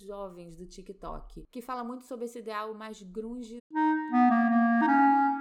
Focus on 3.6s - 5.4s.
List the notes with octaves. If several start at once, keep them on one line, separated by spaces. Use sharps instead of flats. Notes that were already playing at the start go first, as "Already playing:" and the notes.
D#4
B3
A#3
A#3
D#4
C#4